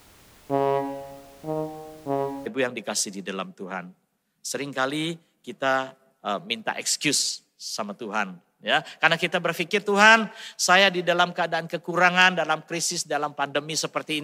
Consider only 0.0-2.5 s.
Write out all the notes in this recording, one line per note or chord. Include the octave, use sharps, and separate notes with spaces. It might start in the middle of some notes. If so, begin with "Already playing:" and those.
C#3
D#3
C#3